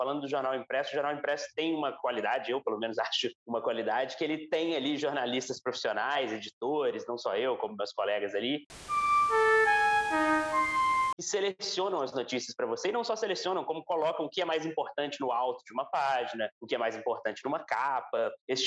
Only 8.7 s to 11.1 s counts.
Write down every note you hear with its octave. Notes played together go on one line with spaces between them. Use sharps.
D6
A4
G#5
D#4
C6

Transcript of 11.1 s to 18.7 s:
que selecionam as notícias para você e não só selecionam, como colocam o que é mais importante no alto de uma página, o que é mais importante numa capa, esse